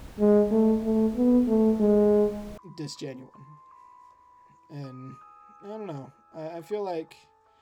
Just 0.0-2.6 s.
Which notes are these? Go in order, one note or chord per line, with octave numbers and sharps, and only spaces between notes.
G#3
A3
A3
B3
A3
G#3